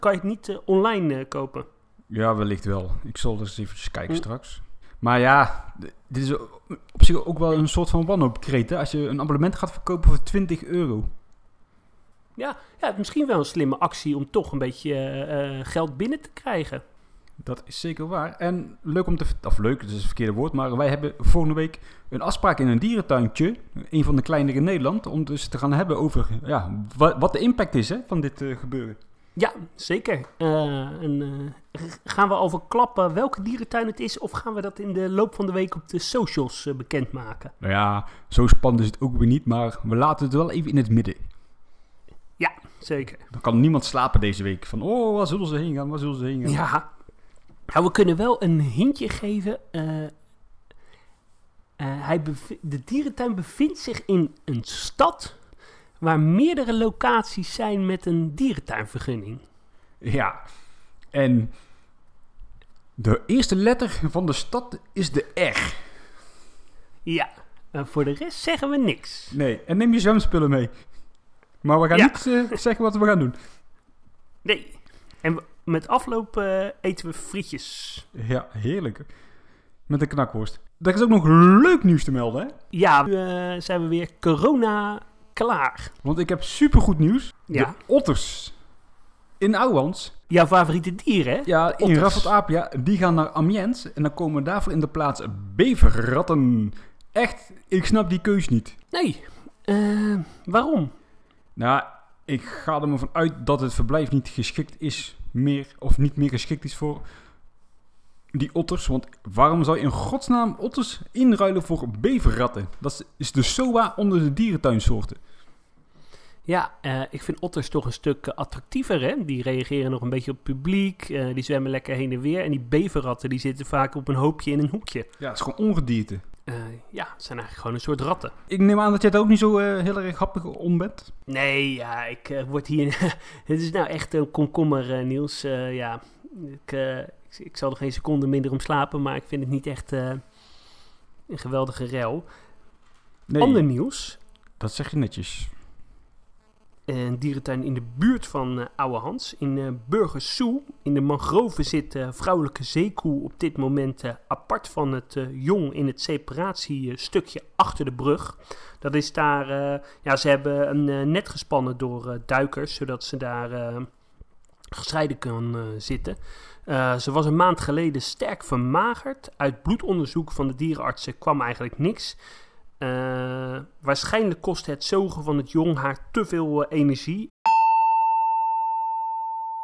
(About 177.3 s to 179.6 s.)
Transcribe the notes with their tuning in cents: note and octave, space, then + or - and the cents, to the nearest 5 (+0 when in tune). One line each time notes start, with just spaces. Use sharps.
A5 +30